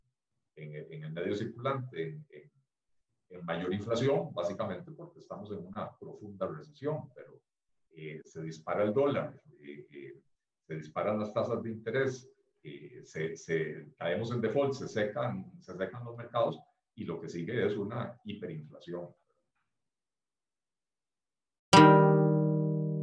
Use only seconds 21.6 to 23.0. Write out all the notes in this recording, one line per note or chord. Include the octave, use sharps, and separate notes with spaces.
D#3 G3